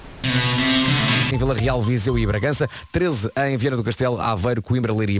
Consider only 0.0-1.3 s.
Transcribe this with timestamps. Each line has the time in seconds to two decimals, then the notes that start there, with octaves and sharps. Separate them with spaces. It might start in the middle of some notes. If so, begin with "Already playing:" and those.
0.24 C3
0.30 B2
0.59 C3
0.88 D3
0.99 A2
1.08 B2